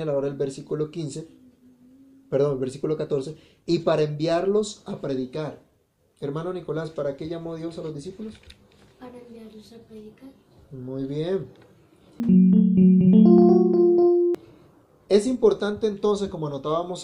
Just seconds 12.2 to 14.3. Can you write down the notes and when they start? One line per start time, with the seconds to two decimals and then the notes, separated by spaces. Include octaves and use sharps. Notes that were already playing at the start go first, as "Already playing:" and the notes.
Already playing: A#3
12.29 F#3
12.53 A3
12.77 F#3
13.01 F#3
13.13 A3
13.25 F4
13.38 F4
13.49 F#4
13.73 F4
13.98 F4